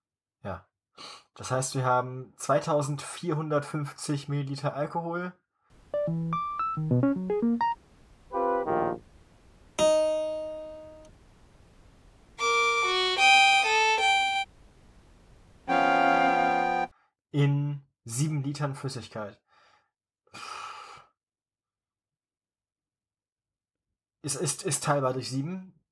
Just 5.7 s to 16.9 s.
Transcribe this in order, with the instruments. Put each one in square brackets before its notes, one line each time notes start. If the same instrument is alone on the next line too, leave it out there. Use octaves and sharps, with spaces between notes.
[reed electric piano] D5
E3
D6
E6
D#3
B2
C#4
F#3
G#4
A#3
A#5
[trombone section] C4 F4 G4 B4
A#1 D#2 A2 D#3 F4 G4
[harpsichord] D#4
[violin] A#4 D6
F#4
G5 D#6
A4
G5
[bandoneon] F3 B3 G5 [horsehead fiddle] C#4 F5